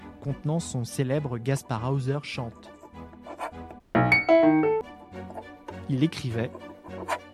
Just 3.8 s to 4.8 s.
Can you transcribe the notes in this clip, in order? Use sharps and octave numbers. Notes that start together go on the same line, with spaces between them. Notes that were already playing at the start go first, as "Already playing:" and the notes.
B1
C#7
E4
D#3
A4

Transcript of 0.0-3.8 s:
contenant son célèbre Gaspar Hauser chante.